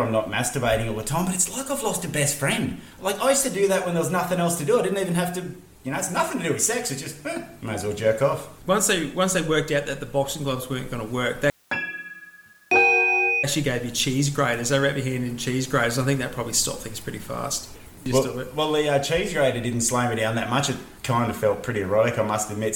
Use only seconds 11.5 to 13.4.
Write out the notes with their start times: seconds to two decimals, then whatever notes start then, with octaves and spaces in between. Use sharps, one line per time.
11.71 G#6 D7 E7
12.71 F#4 A#4 G5 D#7